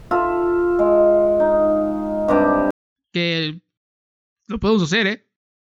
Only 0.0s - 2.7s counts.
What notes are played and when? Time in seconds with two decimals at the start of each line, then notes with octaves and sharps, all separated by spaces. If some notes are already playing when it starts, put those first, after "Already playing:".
0.11 F4 A4 E5
0.79 G#3
1.40 D#4
2.28 G2 C3 D4 D6